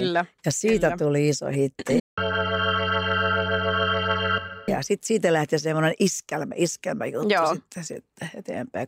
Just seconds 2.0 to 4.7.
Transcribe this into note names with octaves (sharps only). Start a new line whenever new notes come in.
F#2 A4 C#5 E5 F6 G6